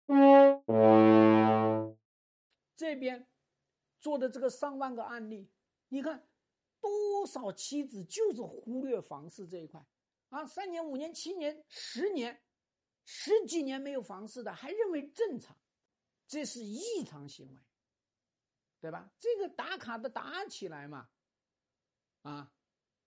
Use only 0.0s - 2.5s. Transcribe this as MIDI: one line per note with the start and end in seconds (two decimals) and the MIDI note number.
0.10 0.48 61
0.71 1.82 45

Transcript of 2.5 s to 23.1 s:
这边做的这个上万个案例，你看多少妻子就是忽略房事这一块啊，三年、五年、七年、十年、十几年没有房事的，还认为正常，这是异常行为，对吧？这个打卡的打起来嘛，啊，